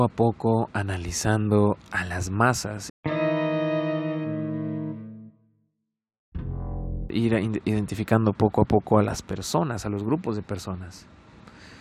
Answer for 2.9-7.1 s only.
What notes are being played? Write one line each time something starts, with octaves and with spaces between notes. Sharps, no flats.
D#3 E3 E4 D#5
A2
F1 E2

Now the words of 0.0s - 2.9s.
a poco analizando a las masas,